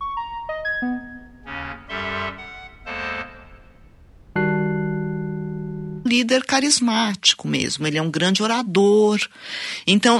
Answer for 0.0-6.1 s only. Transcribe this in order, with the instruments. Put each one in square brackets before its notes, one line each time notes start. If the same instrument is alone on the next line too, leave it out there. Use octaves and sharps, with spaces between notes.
[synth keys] C#6
A#5
D#5
G#6
B3
[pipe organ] D#2 C#3 C#4
F#2 G3 G4 A4 E5 C6
F#5
E2 G#3 A#3 A4 C5 A5
[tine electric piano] D#3 G3 F#4 A5 F#6 C7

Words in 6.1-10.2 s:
líder carismático mesmo, ele é um grande orador. Então,